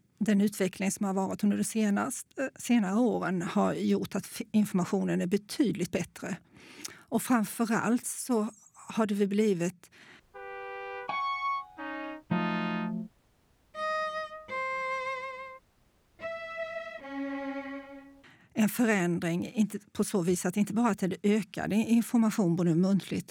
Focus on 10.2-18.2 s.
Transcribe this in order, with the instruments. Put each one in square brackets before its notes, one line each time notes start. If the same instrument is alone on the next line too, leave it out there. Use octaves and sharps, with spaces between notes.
[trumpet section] G4 B4
[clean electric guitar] F#5 G#5 [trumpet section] C#6
[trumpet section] C#4 D#4
[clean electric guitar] F3 F#3 A3 [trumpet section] D#4 F4 A5
[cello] D#5
C5
[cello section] E5
C#4